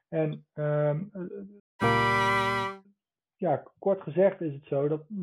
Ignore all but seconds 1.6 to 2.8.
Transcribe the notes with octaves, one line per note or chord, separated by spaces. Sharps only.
C#2 A#2 G3 A#3 B5 D6